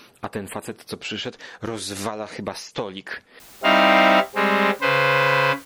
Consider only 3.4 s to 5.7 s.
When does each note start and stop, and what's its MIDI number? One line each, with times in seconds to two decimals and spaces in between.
3.63 4.19 55
3.63 4.19 60
3.63 4.19 63
3.63 4.19 64
3.63 4.19 77
4.35 4.70 55
4.35 4.70 56
4.35 4.70 60
4.81 5.52 49
4.81 5.52 71
4.81 5.52 72